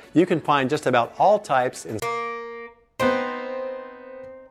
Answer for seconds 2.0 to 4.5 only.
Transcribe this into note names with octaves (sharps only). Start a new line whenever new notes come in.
A#3
B3 C4 D#4 C5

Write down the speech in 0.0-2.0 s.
you can find just about all types and